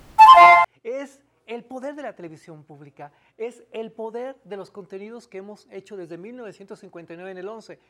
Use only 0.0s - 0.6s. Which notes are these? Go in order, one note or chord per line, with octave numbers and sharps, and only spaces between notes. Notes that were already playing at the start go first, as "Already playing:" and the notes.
A5
C6
F5